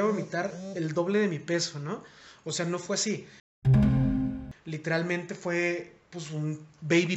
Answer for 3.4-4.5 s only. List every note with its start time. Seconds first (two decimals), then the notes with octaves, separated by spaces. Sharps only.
3.65 C3
3.74 G#3
3.82 C4